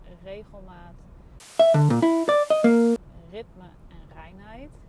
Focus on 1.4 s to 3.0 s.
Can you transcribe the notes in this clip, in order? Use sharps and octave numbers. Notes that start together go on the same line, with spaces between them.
E5
D3
A#2
E4
D5
D#5
A#3